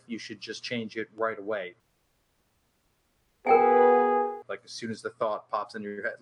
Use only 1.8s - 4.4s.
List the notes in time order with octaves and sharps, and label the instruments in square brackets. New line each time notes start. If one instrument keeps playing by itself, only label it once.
[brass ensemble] B3 F#4 B4 [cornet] G#4 [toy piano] A#4 G5 G#5